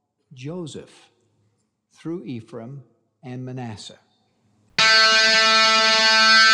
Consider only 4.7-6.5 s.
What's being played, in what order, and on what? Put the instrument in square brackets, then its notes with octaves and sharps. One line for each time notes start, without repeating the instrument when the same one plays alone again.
[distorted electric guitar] A3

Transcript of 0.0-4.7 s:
Joseph through Ephraim and Manasseh.